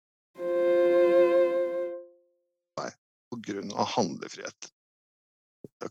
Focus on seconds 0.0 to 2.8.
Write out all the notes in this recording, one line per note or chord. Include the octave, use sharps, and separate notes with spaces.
F4 C5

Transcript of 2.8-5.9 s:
seg, pga. handlefrihet. Da